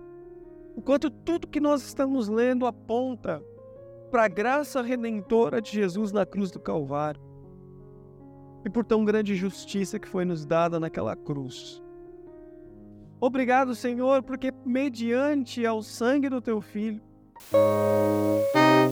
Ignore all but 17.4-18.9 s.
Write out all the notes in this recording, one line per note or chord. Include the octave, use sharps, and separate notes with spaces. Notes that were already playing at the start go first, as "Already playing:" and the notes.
G#2 D#4 C#5
C3 D#4 G4